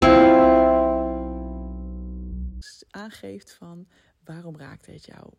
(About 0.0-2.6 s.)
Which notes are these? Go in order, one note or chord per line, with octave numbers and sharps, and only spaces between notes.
B1 C4 E4 F4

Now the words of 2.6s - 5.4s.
aangeeft van waarom raakte het jou?